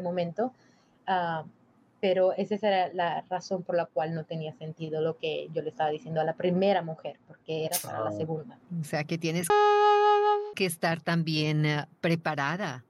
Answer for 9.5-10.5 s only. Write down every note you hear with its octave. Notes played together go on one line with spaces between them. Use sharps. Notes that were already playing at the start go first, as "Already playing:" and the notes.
Already playing: G#4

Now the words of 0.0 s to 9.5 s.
momento. Uh, pero esa era la razón por la cual no tenía sentido lo que yo le estaba diciendo a la primera mujer, porque era para la ah. segunda. O sea que tienes